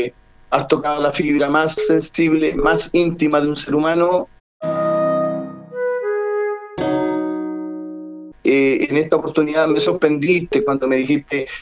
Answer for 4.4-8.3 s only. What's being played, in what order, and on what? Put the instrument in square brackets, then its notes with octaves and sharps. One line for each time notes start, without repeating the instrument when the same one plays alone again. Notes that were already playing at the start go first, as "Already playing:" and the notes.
[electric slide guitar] G2 C3 E3 [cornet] D#5
[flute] B4
G#4
[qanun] F#3 D#4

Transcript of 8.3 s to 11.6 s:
Eh, en esta oportunidad me sorprendiste cuando me dijiste,